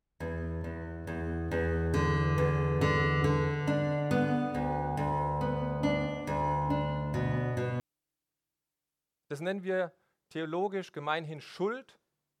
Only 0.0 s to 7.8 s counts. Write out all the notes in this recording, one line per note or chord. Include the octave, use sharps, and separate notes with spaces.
E2
E2
E2
E2
D3
E2
D3
D3
D4
B3
D2
D2
B3
D4
D2
D4
B2
B2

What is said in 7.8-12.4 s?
Das nennen wir theologisch gemeinhin Schuld.